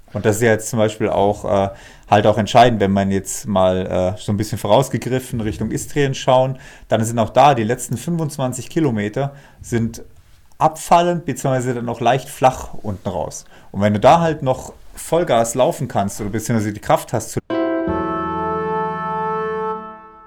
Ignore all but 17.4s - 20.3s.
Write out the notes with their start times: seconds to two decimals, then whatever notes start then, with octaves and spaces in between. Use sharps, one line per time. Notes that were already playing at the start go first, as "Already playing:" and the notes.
17.50 E4 F#4 G4 C5 E5
17.87 E2 F#3 A3 A4